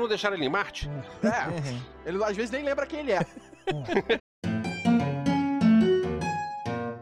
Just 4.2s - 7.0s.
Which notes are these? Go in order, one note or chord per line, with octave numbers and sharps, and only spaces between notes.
A2
G5
A#3
C#3
C#4
A3
F#4
D#2
G#5
A#2